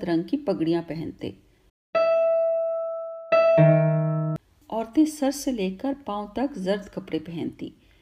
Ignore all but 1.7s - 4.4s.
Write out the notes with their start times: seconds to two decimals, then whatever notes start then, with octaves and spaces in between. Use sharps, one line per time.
1.95 E5
3.32 E5
3.57 D#3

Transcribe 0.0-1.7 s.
रंग की पगड़ियाँ पहनते।